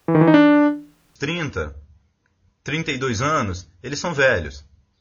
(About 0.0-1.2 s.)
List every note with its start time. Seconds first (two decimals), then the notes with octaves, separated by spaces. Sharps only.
0.08 E3
0.15 D#3
0.21 E3
0.27 D#4
0.34 D4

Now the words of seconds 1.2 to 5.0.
30, 32 anos, eles são velhos.